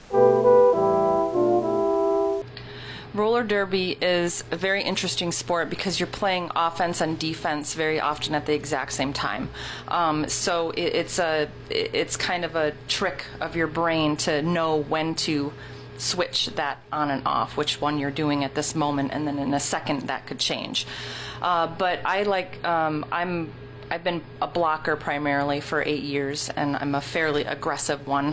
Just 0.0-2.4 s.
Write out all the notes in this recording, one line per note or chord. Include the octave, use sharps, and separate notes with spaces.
B2 A3 G4 B4
G4 B4
A2 E3 G3 E4 G4
B2 A3 D4 F4
E4 G4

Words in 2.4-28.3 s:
Roller derby is a very interesting sport because you're playing offense and defense very often at the exact same time. Um, so it, it's a it's kind of a trick of your brain to know when to switch that on and off, which one you're doing at this moment, and then in a second that could change. Uh, but I like um, I'm I've been a blocker primarily for eight years, and I'm a fairly aggressive one.